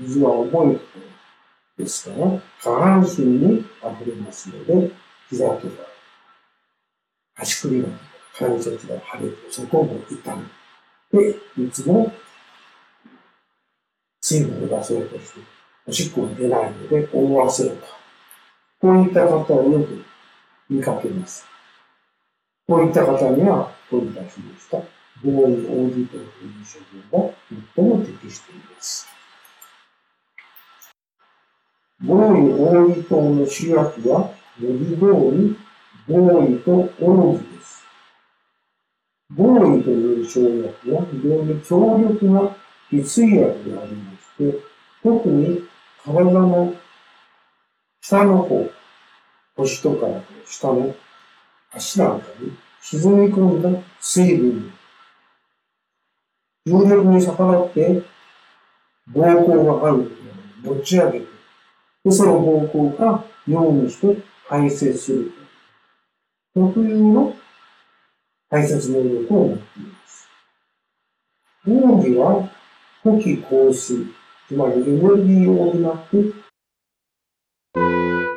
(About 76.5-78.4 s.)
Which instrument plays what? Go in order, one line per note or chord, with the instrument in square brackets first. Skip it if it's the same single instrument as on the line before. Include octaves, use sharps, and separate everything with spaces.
[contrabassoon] F2 [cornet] B4